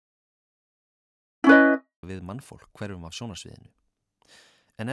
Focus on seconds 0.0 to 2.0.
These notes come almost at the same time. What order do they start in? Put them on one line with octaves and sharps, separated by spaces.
E4 C#4 B4 D#5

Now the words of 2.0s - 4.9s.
að við mannfólk hverjum af sjónarsviðinu. En